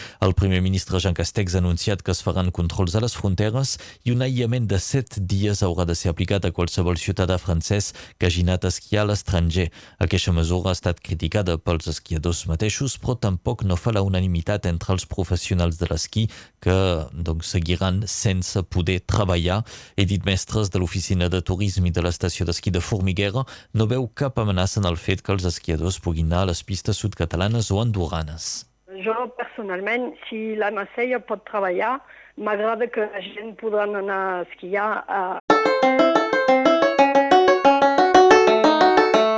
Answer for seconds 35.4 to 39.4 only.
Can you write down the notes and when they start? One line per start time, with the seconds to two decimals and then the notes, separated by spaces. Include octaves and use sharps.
35.50 A4
35.65 C5
35.83 C4
35.99 E4
36.15 A4
36.33 C5
36.48 C4
36.65 E4
36.82 C#5
36.99 C#4
37.15 C#4
37.31 F#4
37.48 C#5
37.65 C#4
37.82 C#4
37.98 F#4
38.14 F#4
38.31 A4
38.47 A3
38.64 D#4
38.81 F#4
38.97 A4
39.14 A3